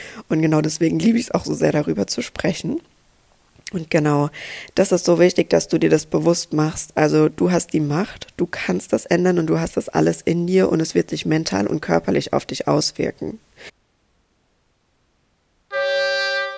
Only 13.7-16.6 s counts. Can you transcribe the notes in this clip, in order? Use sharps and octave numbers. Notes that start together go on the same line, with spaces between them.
G4 C#5